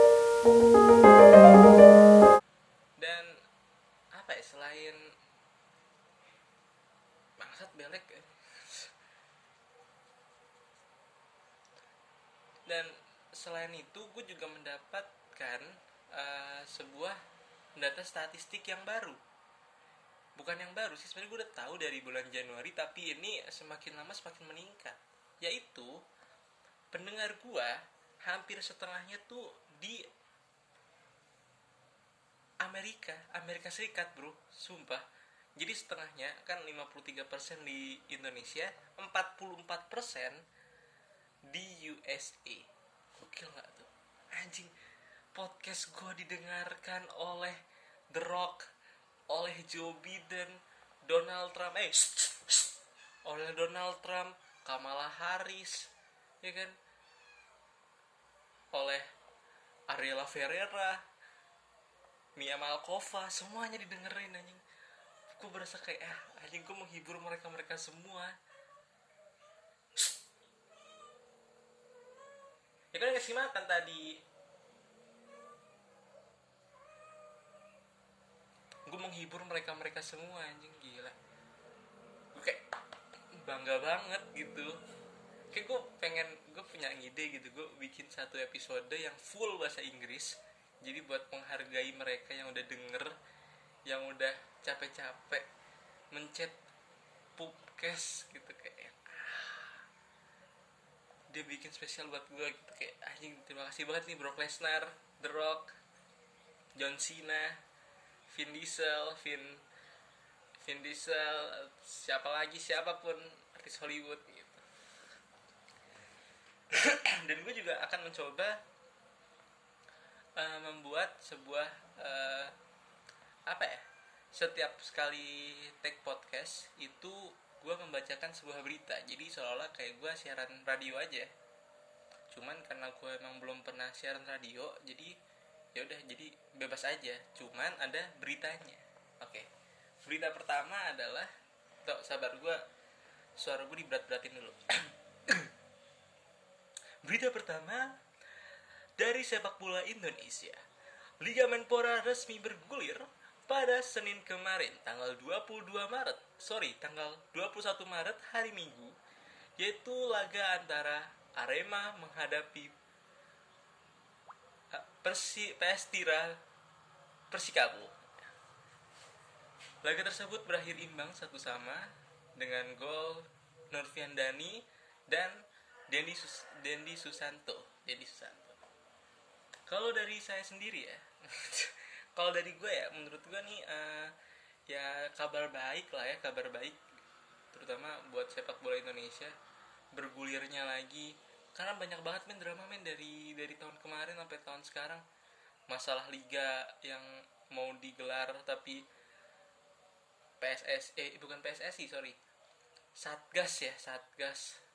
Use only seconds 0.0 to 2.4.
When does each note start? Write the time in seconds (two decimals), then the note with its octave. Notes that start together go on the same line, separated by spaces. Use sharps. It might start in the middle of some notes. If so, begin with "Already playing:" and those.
Already playing: A#4 D5
0.45 A#3 A#4
0.60 A#4
0.74 G#4
0.89 A#4
1.04 G#3 G#4 C5
1.18 A#4 D5
1.33 G3 C5 D#5
1.44 D5 F5
1.54 G#4
1.63 G#3 A#4
1.77 A#4 D5
2.22 G#4 C5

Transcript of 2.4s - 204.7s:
dan apa ya selain bangsat belek ya. dan selain itu gue juga mendapatkan uh, sebuah data statistik yang baru bukan yang baru sih sebenarnya gue udah tahu dari bulan Januari tapi ini semakin lama semakin meningkat. Yaitu pendengar gue hampir setengahnya tuh di Amerika Amerika Serikat bro. Sumpah. Jadi setengahnya kan 53% di Indonesia 44% di USA gokil nggak tuh? Anjing podcast gue didengarkan oleh The Rock oleh Joe Biden, Donald Trump, eh, shh, shh, oleh Donald Trump, Kamala Harris, ya kan, oleh Ariela Ferreira, Mia Malkova, semuanya didengerin anjing. Gue berasa kayak, ah, anjing gue menghibur mereka-mereka semua. Ya kan ngasih makan tadi gue menghibur mereka mereka semua anjing gila. Gue kayak bangga banget gitu. Kayak gue pengen gue punya ide gitu gue bikin satu episode yang full bahasa Inggris. Jadi buat menghargai mereka yang udah denger yang udah capek-capek mencet pupkes gitu kayak ah. dia bikin spesial buat gue gitu kayak anjing terima kasih banget nih Brock Lesnar The Rock John Cena Vin Diesel, Vin Vin Diesel, siapa lagi siapa pun artis Hollywood gitu. Dan gue juga akan mencoba uh, membuat sebuah uh, apa ya? Setiap sekali take podcast itu gue membacakan sebuah berita. Jadi seolah-olah kayak gue siaran radio aja. Cuman karena gue emang belum pernah siaran radio, jadi ya udah jadi bebas aja. Cuman ada beritanya. Oke. Berita pertama adalah tuh sabar gue suara gue diberat-beratin dulu. Berita pertama dari sepak bola Indonesia. Liga Menpora resmi bergulir pada Senin kemarin tanggal 22 Maret. Sorry tanggal 21 Maret hari Minggu yaitu laga antara Arema menghadapi Persi PS Tira Persikapu. Laga tersebut berakhir imbang satu sama dengan gol Nurfian Dani dan Dendi Sus Dendi Susanto. Dendi Susanto. Kalau dari saya sendiri ya, kalau dari gue ya, menurut gue nih uh, ya kabar baik lah ya, kabar baik, terutama buat sepak bola Indonesia bergulirnya lagi karena banyak banget men drama men dari dari tahun kemarin sampai tahun sekarang. Masalah liga yang mau digelar tapi PSS eh bukan PSSI sorry. Satgas ya satgas